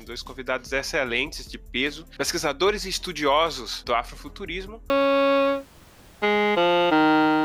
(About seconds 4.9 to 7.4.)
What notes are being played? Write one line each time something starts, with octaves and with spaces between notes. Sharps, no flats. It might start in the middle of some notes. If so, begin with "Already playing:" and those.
Already playing: C#4
G#3
F3
D#3